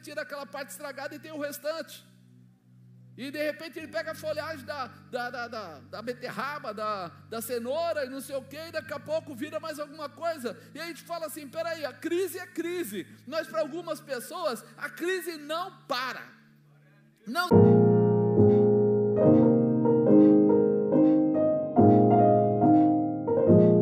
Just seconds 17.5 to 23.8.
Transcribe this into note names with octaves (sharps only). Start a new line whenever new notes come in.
A#2 F3 G#3 C4 A#4
A#2 G#3 C4
D#5
C3 D#3 A#3 D#4 C5
A#4
A#4
D#3 G#3 C4 D#4 C5
A#4
D#3 C4 D#4 C5
D#5
A#2 G#3 C4 D#4 F5
F5
D#5
D#3 C4 D#4 F5
A#4
C5
A#2 F3 G#3 D#5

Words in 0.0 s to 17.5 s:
tira aquela parte estragada e tem o restante. E de repente ele pega a folhagem da, da, da, da, da beterraba, da, da cenoura e não sei o que, e daqui a pouco vira mais alguma coisa. E a gente fala assim: peraí, a crise é crise. Mas para algumas pessoas, a crise não para, não